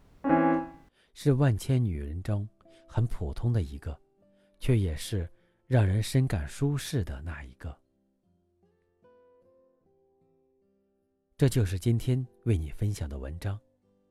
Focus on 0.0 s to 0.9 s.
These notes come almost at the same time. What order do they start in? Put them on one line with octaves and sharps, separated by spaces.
C#4 C4 E3